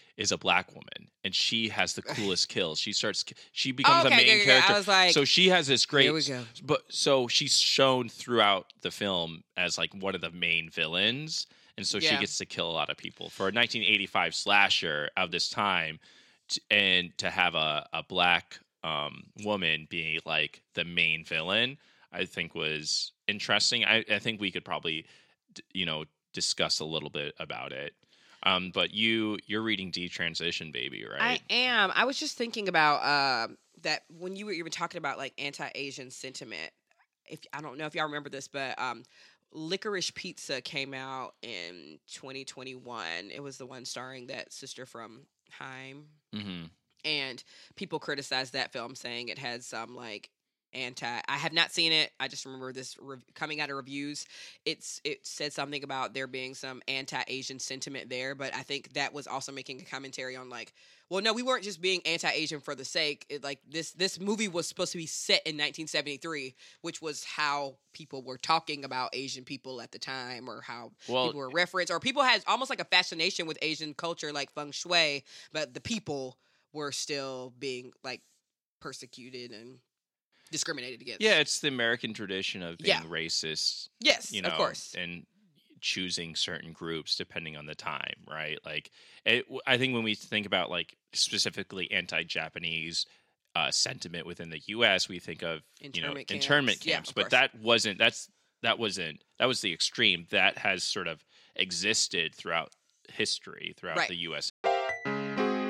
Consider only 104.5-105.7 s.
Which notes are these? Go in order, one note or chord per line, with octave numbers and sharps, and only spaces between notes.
G4 A#4 C5 E5 F5 G5
B6
C#3 G#3
G#3 C4 F#4 G#4